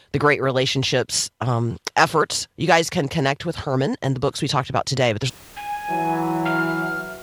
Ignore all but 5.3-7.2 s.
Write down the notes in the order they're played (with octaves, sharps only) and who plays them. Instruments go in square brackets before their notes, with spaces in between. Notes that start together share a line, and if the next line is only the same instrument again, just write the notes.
[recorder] G#5
[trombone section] E3 F#3
[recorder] F6